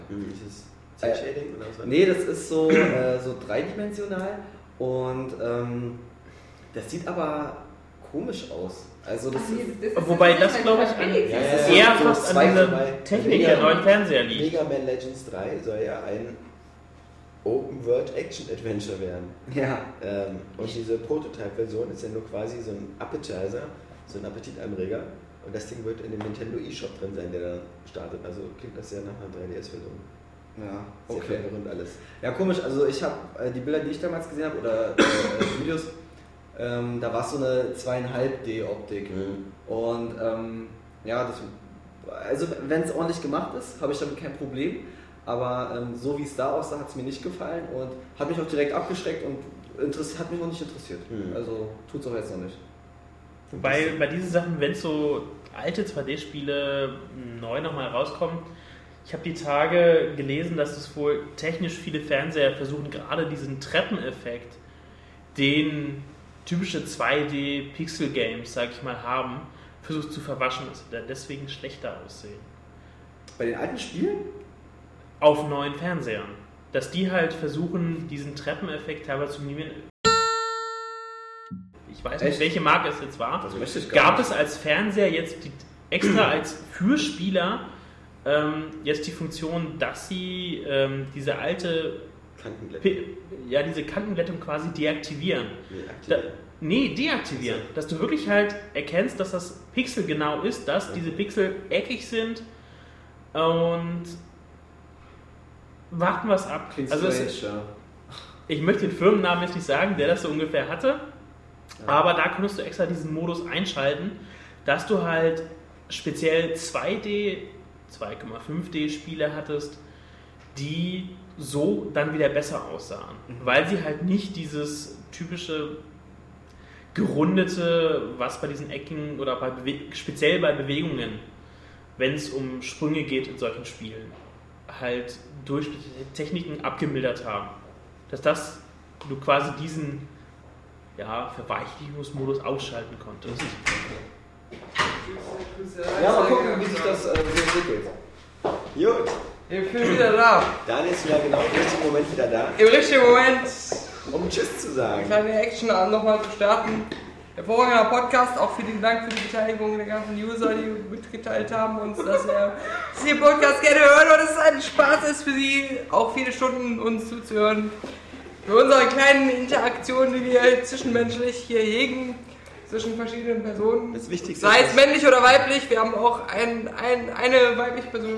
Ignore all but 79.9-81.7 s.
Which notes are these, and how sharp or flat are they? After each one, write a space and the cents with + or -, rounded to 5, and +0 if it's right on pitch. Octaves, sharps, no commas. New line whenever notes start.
A4 +45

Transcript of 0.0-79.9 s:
Mhm, Ist das Äh, Cell-Shading oder was? Nee, das ist so, äh, so dreidimensional und ähm, das sieht aber komisch aus. Also das Ach, nee, ist, das ist Wobei das, ein glaube ich, an- 3D. Ja, ja, eher so fast an zwei. Technik der neuen Fernseher liegt. Mega Man Legends 3 soll ja ein Open World Action Adventure werden. ja, Ähm, und diese Prototype-Version ist ja nur quasi so ein Appetizer, so ein Appetitanreger. Und das Ding wird in dem Nintendo eShop drin sein, der dann startet. Also klingt das sehr nach einer 3DS-Version. ja, Sehr okay. verwirrend alles. Ja, komisch, also ich habe äh, die Bilder, die ich damals gesehen habe, oder äh, Videos, ähm, da war es so eine 2,5D-Optik. Und ähm, ja, das, also wenn es ordentlich gemacht ist, habe ich damit kein Problem. Aber ähm, so wie es da aussah, hat es mir nicht gefallen und hat mich auch direkt abgeschreckt und hat mich noch nicht interessiert. Mhm. Also tut es auch jetzt noch nicht. Wobei bei diesen Sachen, wenn so alte 2D-Spiele neu nochmal rauskommen, ich habe die Tage gelesen, dass es wohl technisch viele Fernseher versuchen, gerade diesen Treppeneffekt, den typische 2D-Pixel-Games, sag ich mal, haben, versucht zu verwaschen, dass sie da deswegen schlechter aussehen. Bei den alten Spielen? Auf neuen Fernsehern. dass die halt versuchen, diesen Treppeneffekt teilweise zu minimieren.